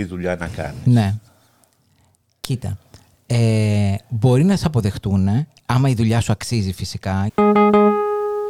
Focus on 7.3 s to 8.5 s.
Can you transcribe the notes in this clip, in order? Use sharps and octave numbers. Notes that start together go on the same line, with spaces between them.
G#3 G#4
G#3 G#4
G#3 G#4